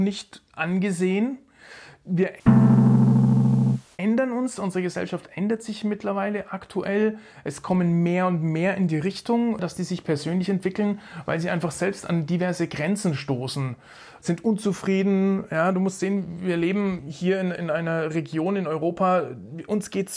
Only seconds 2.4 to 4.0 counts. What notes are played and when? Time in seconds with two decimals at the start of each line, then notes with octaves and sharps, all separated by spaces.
2.46 C3 G3 A3 A#3